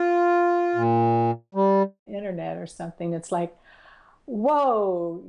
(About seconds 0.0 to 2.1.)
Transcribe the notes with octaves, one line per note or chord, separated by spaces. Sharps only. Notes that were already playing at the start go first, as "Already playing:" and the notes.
Already playing: F4
A#2
G3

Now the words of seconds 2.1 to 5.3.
internet or something it's like whoa,